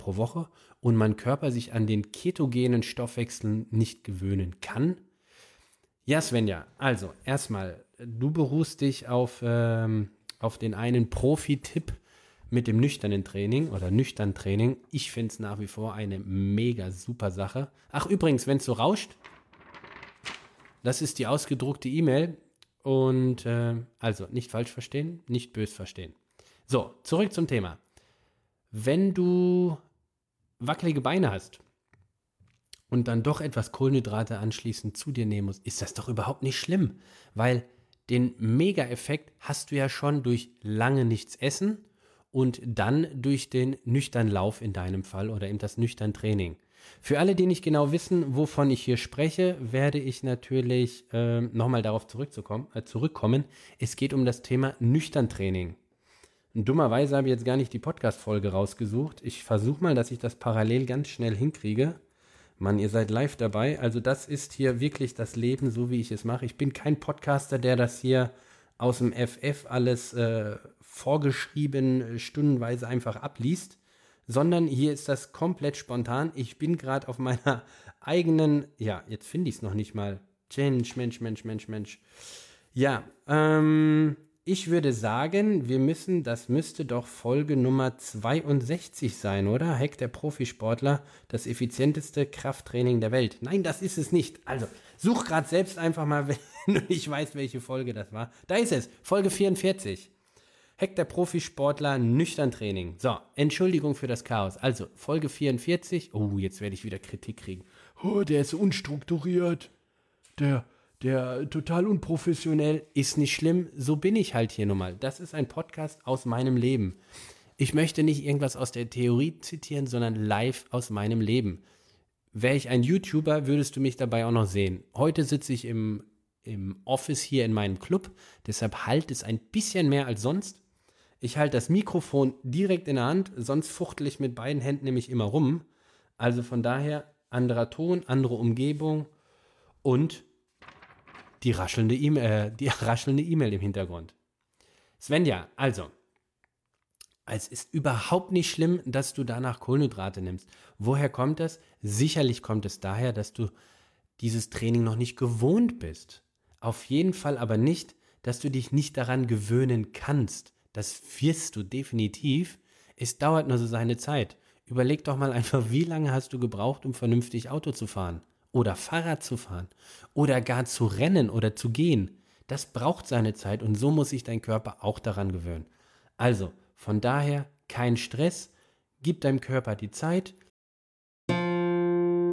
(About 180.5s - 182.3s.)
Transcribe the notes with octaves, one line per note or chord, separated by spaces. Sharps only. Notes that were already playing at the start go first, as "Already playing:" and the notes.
F3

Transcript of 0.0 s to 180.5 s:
pro Woche, und mein Körper sich an den ketogenen Stoffwechsel nicht gewöhnen kann? Ja, Svenja, also erstmal, du beruhst dich auf, ähm, auf den einen Profi-Tipp mit dem nüchternen Training oder nüchtern Training. Ich finde es nach wie vor eine mega super Sache. Ach, übrigens, wenn es so rauscht, das ist die ausgedruckte E-Mail. Und äh, also nicht falsch verstehen, nicht bös verstehen. So, zurück zum Thema. Wenn du wackelige Beine hast und dann doch etwas Kohlenhydrate anschließend zu dir nehmen musst, ist das doch überhaupt nicht schlimm, weil den Mega-Effekt hast du ja schon durch lange nichts essen und dann durch den nüchtern Lauf in deinem Fall oder eben das nüchtern Training. Für alle, die nicht genau wissen, wovon ich hier spreche, werde ich natürlich äh, nochmal darauf zurückzukommen, äh, zurückkommen. Es geht um das Thema nüchtern Training. Und dummerweise habe ich jetzt gar nicht die Podcast-Folge rausgesucht. Ich versuche mal, dass ich das parallel ganz schnell hinkriege. Mann, ihr seid live dabei. Also das ist hier wirklich das Leben, so wie ich es mache. Ich bin kein Podcaster, der das hier aus dem FF alles äh, vorgeschrieben äh, stundenweise einfach abliest, sondern hier ist das komplett spontan. Ich bin gerade auf meiner eigenen, ja, jetzt finde ich es noch nicht mal. Mensch, Mensch, Mensch, Mensch, Mensch. Ja, ähm, ich würde sagen, wir müssen, das müsste doch Folge Nummer 62 sein, oder? Heck, der Profisportler, das effizienteste Krafttraining der Welt. Nein, das ist es nicht. Also, such gerade selbst einfach mal, wenn du nicht weißt, welche Folge das war. Da ist es, Folge 44. Heck, der Profisportler, nüchtern Training. So, Entschuldigung für das Chaos. Also, Folge 44. Oh, jetzt werde ich wieder Kritik kriegen. Oh, der ist unstrukturiert. Der, der total unprofessionell, ist nicht schlimm, so bin ich halt hier nun mal. Das ist ein Podcast aus meinem Leben. Ich möchte nicht irgendwas aus der Theorie zitieren, sondern live aus meinem Leben. Wäre ich ein YouTuber, würdest du mich dabei auch noch sehen. Heute sitze ich im im Office hier in meinem Club. Deshalb halt es ein bisschen mehr als sonst. Ich halte das Mikrofon direkt in der Hand, sonst fuchtel ich mit beiden Händen nämlich immer rum. Also von daher anderer Ton, andere Umgebung und die raschelnde E-Mail, äh, die raschelnde E-Mail im Hintergrund. Svenja, also, es ist überhaupt nicht schlimm, dass du danach Kohlenhydrate nimmst. Woher kommt das? Sicherlich kommt es daher, dass du dieses Training noch nicht gewohnt bist. Auf jeden Fall aber nicht, dass du dich nicht daran gewöhnen kannst. Das wirst du definitiv. Es dauert nur so seine Zeit. Überleg doch mal einfach, wie lange hast du gebraucht, um vernünftig Auto zu fahren? Oder Fahrrad zu fahren? Oder gar zu rennen oder zu gehen? Das braucht seine Zeit und so muss sich dein Körper auch daran gewöhnen. Also, von daher kein Stress, gib deinem Körper die Zeit.